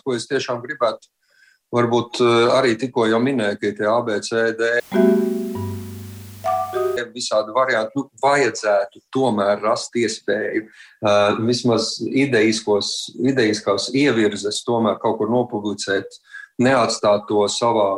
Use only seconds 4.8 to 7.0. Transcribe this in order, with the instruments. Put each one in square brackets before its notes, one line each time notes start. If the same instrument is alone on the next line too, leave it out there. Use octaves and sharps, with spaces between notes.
[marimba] G3 A3 B3 F#4 G4 E5
G2
E5 F#5 D6
F#4 G4 D#5 D#6